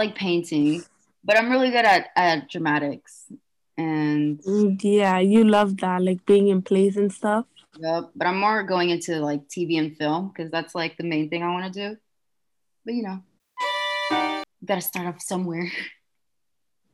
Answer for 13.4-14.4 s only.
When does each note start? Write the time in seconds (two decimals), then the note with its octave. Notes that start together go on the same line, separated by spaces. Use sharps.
13.60 D5 B5
14.11 D#4 G4 F#5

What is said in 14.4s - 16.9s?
you gotta start off somewhere.